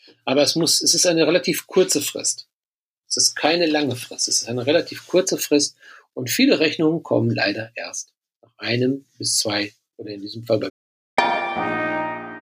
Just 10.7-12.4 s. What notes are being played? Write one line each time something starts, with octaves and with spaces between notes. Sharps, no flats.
F4 G5 A#5 D6
A#1 D#4 F#5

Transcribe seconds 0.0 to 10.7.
aber es muss, es ist eine relativ kurze Frist. Es ist keine lange Frist, es ist eine relativ kurze Frist und viele Rechnungen kommen leider erst nach einem bis zwei oder in diesem Fall bei